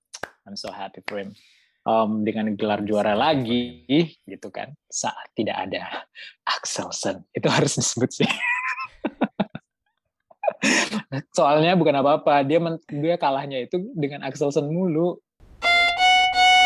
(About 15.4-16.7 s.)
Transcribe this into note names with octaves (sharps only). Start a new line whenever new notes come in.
F5
F#5
F#5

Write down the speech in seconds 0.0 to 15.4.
I'm so happy for him. Um, dengan gelar juara lagi, gitu kan. Saat tidak ada Axelsen, itu harus disebut sih. Soalnya bukan apa-apa, dia men- dia kalahnya itu dengan Axelsen mulu.